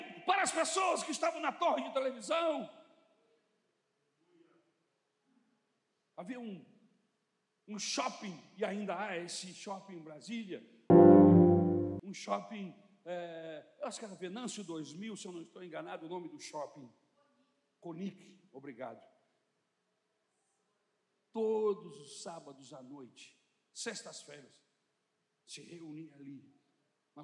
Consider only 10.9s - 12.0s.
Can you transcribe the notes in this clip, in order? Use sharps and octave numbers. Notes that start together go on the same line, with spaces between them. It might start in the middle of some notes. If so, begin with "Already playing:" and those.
Already playing: G2 F3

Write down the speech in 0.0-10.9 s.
para as pessoas que estavam na torre de televisão. Havia um, um shopping, e ainda há esse shopping em Brasília,